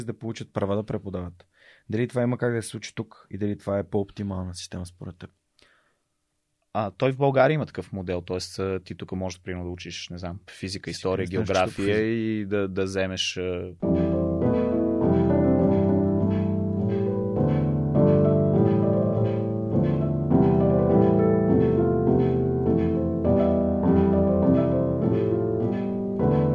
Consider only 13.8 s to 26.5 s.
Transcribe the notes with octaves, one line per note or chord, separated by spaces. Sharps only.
F2 E3 G3 D5
D5
C5
B2 A3 B4
E4
F2 C3 E3 G3
D4
C4
G2 E3 G3 D4
D4
E4
G2 E3 A3
A2 G3
G4
B4
E2 D3 A3 C5
G2 D3 F3 A3 D5
E5
A2 E3 G3
D5
C5
D5
A2 G3 C5
E2 D3 F3 A3 C5
E5
E2 C3 E3 G3
D5
C5
B4
A2 E3 G3
A4
E2 C3 F3 A3
F4
E2 C3 F3 A3 G4
F2 E3 A3 A4
C5
E2 B2 G3 D5
E5
F2 E3 G3
D5
C5
F2 C3 E3 D5
E5
C5
A2 F3 A3 A4
G4
F4
B2 G3 G4
E2 D3 A3 B4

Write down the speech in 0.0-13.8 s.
да получат права да преподават. Дали това има как да се случи тук и дали това е по-оптимална система според теб? А, той в България има такъв модел, т.е. ти тук можеш примерно да учиш, не знам, физика, история, география и да, да вземеш